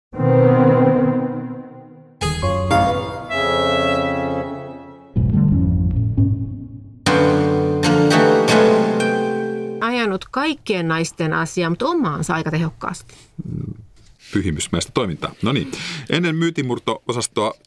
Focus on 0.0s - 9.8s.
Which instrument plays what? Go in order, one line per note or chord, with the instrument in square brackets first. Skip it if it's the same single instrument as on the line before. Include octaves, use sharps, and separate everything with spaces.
[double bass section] B2 D#3 B3 C4
[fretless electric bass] D#1 D#3 [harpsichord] G#4 G#5
[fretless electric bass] F#2 [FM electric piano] F4 C#5 C6
[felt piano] A1 [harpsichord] F5 [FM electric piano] A#5 C#6
[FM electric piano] B3 [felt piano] B4
[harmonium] F2 C#3 C#4 [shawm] E5
[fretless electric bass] F1 B1 G#2 B2
D3 F3 G3 A3
G#1 F2 E3 C#4
A2
A1 G#2 B2 C#4
[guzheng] F#2 D3 B3 F4 G5 C6
D3 F3 A#3
E3 A3 A#3 D#4 F#4 G4
C3 F#3 G#3 A3 B3 F4
G5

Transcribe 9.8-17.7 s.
ajanut kaikkien naisten asiaa, mutta omaansa aika tehokkaasti. Mm pyhimysmäistä toimintaa. No niin, ennen myytimurto-osastoa